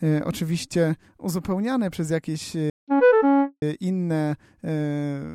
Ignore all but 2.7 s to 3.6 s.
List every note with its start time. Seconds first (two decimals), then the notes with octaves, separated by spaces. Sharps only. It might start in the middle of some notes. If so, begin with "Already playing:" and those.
2.90 C#4
3.01 B4
3.12 A4
3.23 C#4